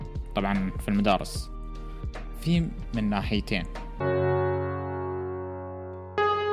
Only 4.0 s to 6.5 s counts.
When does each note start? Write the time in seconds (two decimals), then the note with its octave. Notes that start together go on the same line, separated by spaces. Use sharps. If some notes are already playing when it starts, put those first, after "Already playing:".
Already playing: F#2 C#3 F#4
6.18 G#4